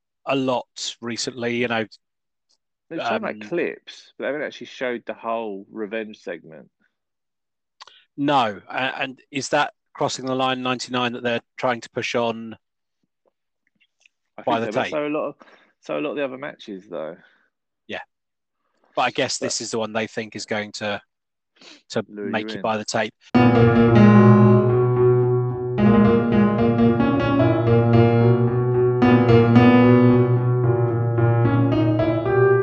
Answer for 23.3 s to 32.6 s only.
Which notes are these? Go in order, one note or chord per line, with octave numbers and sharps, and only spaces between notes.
A#2 B3
A#3
A#2
A#3
A#2
G#3
B2
B2
B2
B2
B2
B2
A#2 G#3
A#3
G#3
A#2 A#3
A#2 G#3
A#2 A#3
A#3
A#2
C#4
A#2
C#4
A#2 E4
A#2 A#3
A#2 A#3
B2
B2
B2
A#2 B3
A#2 A#3
A#2 B3
B2
B2
B2
A#2
A#2
A#2
A#2 C#4
A#2 D#4
A#2 E4
B2 G4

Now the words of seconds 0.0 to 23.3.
a lot recently. You know, they've shown um, like clips, but they haven't actually showed the whole revenge segment. No, and is that crossing the line ninety nine that they're trying to push on by the so, tape? So a lot of so a lot of the other matches though. Yeah, but I guess but, this is the one they think is going to to make you, you buy the tape.